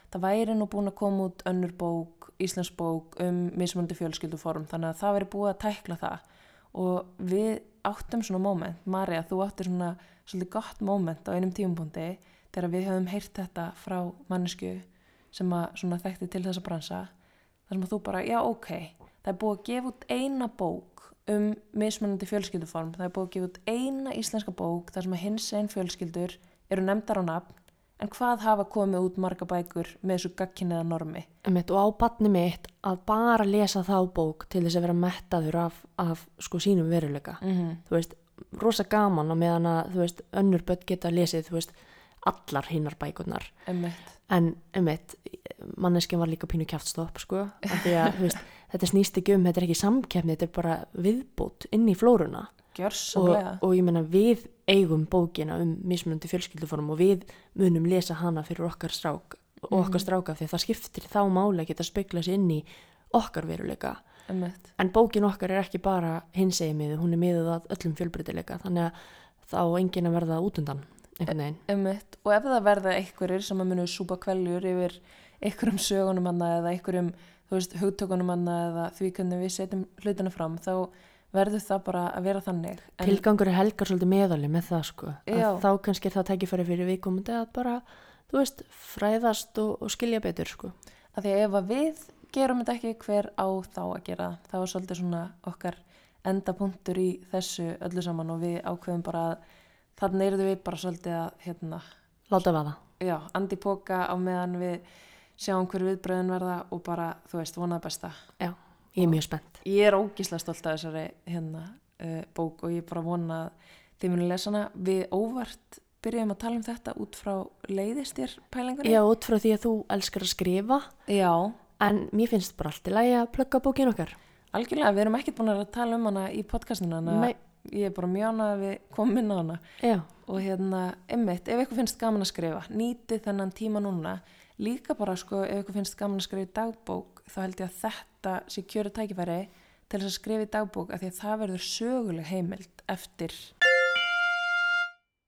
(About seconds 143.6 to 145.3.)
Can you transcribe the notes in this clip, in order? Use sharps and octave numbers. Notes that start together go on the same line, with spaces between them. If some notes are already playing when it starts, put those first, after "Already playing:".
C5 F5 A6
D7 F#7